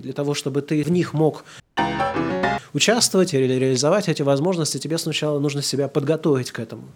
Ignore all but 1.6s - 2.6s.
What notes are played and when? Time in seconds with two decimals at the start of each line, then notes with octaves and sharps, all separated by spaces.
1.77 C#2 E3 G5 A#5 A6 F#7
1.98 F1 C#5 G5 E6
2.14 E2 C3 E3
2.29 F#3 C#4
2.43 C2 G#3 F5 G#5 A6 A#6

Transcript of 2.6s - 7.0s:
участвовать или реализовать эти возможности, тебе сначала нужно себя подготовить к этому.